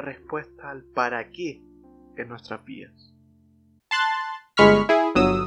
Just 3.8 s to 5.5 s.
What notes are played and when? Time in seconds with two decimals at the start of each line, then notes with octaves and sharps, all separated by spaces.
3.91 A5 C6 F#6 A6
4.57 G1 G#3 B5 C#6 F6 B6
4.89 E4 G#4
5.15 G1 F#3 D#6 E6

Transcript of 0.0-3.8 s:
respuesta al para qué en nuestras vidas.